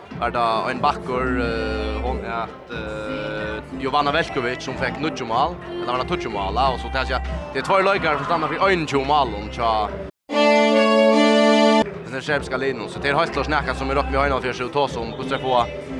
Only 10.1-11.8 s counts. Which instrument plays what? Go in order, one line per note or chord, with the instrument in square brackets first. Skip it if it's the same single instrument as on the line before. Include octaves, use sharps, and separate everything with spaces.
[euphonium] A3 [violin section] D4 D5
[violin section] C#5
D4 D5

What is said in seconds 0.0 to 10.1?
var det en backor hon är att Jovanna Velkovic som fick 9 mål. Eller var det 12 mål och så tärs jag det är två lojkar som stannar för 20 mål om tja